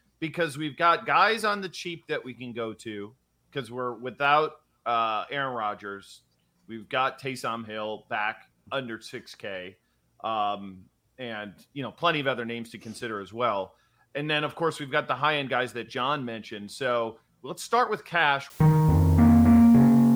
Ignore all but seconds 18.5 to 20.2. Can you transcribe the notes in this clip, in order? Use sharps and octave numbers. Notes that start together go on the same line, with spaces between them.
D#3
F2
A#3
A#3
C#3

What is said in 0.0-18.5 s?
because we've got guys on the cheap that we can go to because we're without uh, Aaron Rodgers. We've got Taysom Hill back under 6K. Um, and, you know, plenty of other names to consider as well. And then, of course, we've got the high end guys that John mentioned. So, let's start with cash.